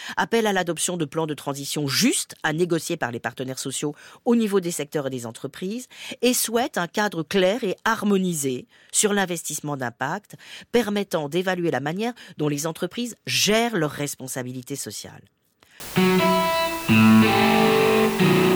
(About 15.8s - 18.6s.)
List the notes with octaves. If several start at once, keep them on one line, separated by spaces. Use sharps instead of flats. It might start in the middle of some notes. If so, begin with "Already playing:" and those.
F#3
E4
A2
A3 G4
D#3 F#3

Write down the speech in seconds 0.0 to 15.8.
appelle à l'adoption de plans de transition justes à négocier par les partenaires sociaux au niveau des secteurs et des entreprises, et souhaite un cadre clair et harmonisé sur l'investissement d'impact, permettant d'évaluer la manière dont les entreprises gèrent leurs responsabilités sociales.